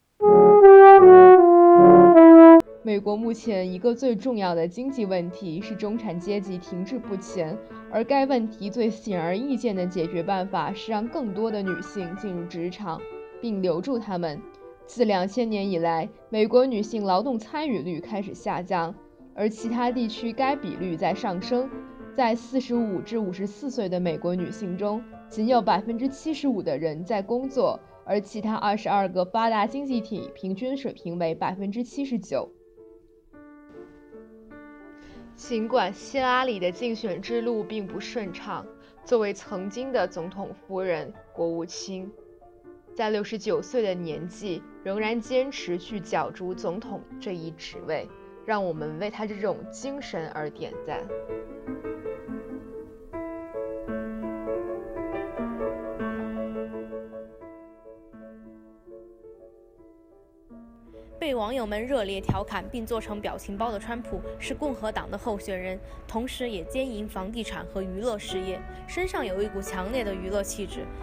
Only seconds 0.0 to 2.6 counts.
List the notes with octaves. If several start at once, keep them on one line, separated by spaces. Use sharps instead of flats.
F2 D3 F#3 A3 G#4
G4
A2 F#3 A3 F#4
F4
F2 D3 F#3
E4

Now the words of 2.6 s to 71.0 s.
美国目前一个最重要的经济问题是中产阶级停滞不前，而该问题最显而易见的解决办法是让更多的女性进入职场，并留住她们。自两千年以来，美国女性劳动参与率开始下降，而其他地区该比率在上升。在四十五至五十四岁的美国女性中，仅有百分之七十五的人在工作，而其他二十二个发达经济体平均水平为百分之七十九。尽管希拉里的竞选之路并不顺畅，作为曾经的总统夫人、国务卿，在六十九岁的年纪仍然坚持去角逐总统这一职位，让我们为她这种精神而点赞。被网友们热烈调侃并做成表情包的川普是共和党的候选人，同时也兼营房地产和娱乐事业，身上有一股强烈的娱乐气质。